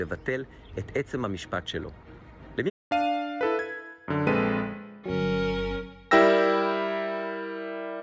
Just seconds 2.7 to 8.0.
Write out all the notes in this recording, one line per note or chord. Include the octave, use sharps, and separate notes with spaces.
D4 F5 D#7
E4 A4 B4
G#6
F#2 D3
A#1 G#3 C4 A4 B4 D#7
G1 F#3 C#4 A#4
G3 E4 A#4 G5 E6 A#6